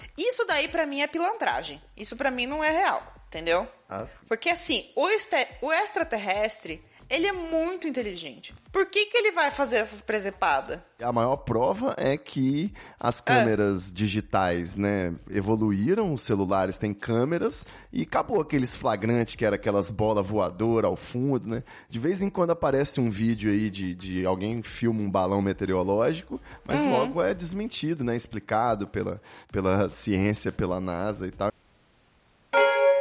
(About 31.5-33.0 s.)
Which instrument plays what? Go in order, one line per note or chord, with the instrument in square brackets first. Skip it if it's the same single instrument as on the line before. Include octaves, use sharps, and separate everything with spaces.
[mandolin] G#4 A#4 [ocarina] C#5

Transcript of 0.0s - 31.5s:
Isso daí pra mim é pilantragem. Isso pra mim não é real, entendeu? As- Porque assim, o, o extraterrestre, ele é muito inteligente. Por que que ele vai fazer essas presepadas? A maior prova é que as câmeras digitais, né, evoluíram, os celulares têm câmeras e acabou aqueles flagrantes que era aquelas bolas voadoras ao fundo, né? De vez em quando aparece um vídeo aí de, de alguém filma um balão meteorológico, mas logo é desmentido, né? Explicado pela, pela ciência, pela NASA e tal.